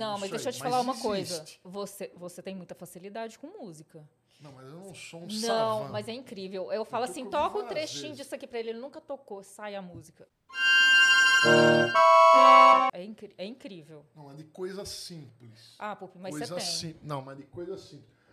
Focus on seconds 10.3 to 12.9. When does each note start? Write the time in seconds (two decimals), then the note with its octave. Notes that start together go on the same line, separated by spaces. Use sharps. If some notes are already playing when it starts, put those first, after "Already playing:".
10.56 C6 F6 G6
11.44 A#2 D#3
11.95 E5 B5 C#6
12.34 C4 C#5